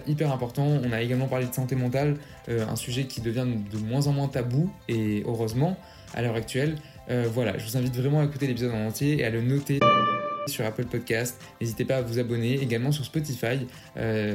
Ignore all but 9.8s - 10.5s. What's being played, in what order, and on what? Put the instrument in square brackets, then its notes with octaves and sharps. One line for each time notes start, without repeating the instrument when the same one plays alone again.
[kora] D5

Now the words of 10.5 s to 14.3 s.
sur Apple Podcast. N'hésitez pas à vous abonner également sur Spotify